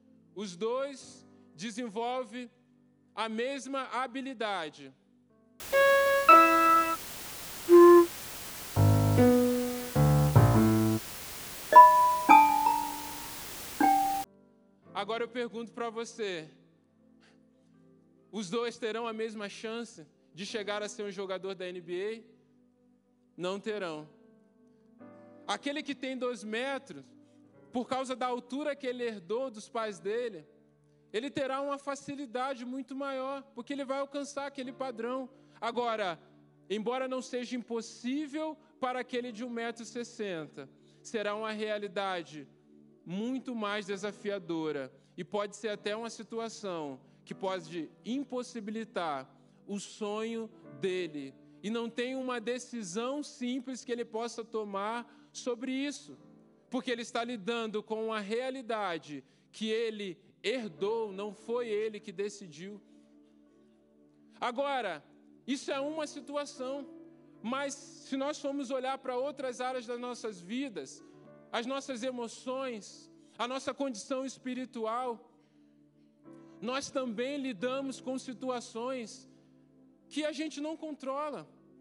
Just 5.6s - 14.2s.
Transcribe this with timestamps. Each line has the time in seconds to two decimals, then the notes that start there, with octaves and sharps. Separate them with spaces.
5.73 C#5
6.29 E4 E6
7.69 F4
8.76 G#1
9.18 B3
9.96 D2
10.36 A#1
10.54 A2
11.73 D#5 B5
12.29 D4 G#5 A5 D#6
12.66 A#5
13.80 D4 G5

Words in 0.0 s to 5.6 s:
Os dois desenvolvem a mesma habilidade.